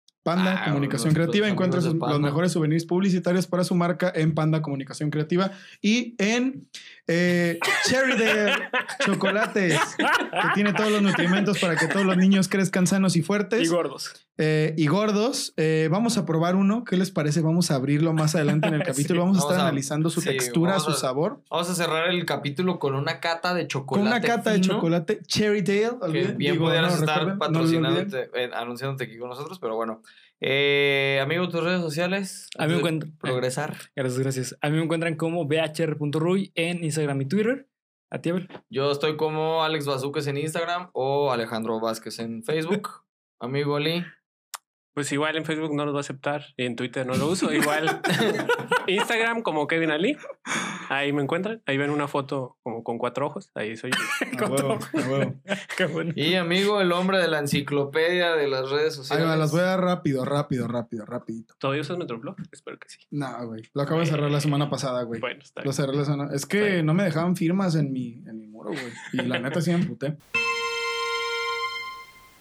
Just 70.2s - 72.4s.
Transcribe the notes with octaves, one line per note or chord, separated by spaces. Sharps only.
A#4 C6 E7